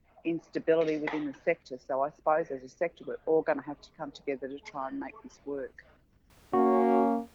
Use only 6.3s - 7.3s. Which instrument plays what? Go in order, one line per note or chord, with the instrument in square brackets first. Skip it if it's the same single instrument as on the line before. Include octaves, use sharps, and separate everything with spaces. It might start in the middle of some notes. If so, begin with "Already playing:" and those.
[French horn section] A#3 C#4 [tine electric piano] F#4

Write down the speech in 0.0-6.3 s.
instability within the sector. So I suppose as a sector, we're all going to have to come together to try and make this work.